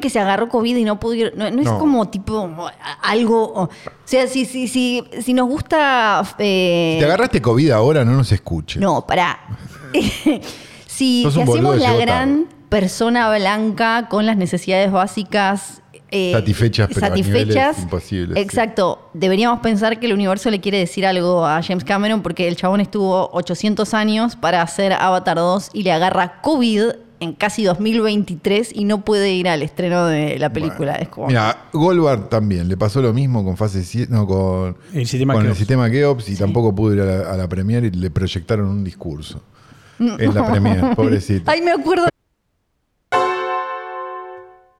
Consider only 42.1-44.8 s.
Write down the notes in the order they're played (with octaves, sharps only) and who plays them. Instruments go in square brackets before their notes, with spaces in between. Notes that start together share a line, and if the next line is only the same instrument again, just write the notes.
[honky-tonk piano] F#4 A4 C5 F#5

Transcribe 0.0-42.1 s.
que se agarró COVID y no pudo ir. No, no es No. como tipo algo. O sea, si, si, si, si nos gusta. eh, Si te agarraste COVID ahora, no nos escuches. No, pará. si hacemos la gran persona blanca con las necesidades básicas. eh, Satisfechas, pero a niveles imposibles, sí. Exacto. Deberíamos pensar que el universo le quiere decir algo a James Cameron porque el chabón estuvo 800 años para hacer Avatar 2 y le agarra COVID en casi 2023 y no puede ir al estreno de la película. es como. Mira, Goldberg también le pasó lo mismo con fase 7, no, con El sistema con el Keops. sistema Keops y tampoco pudo ir a la, a la premiere y le proyectaron un discurso. En la premiere, pobrecito. Ay, me acuerdo,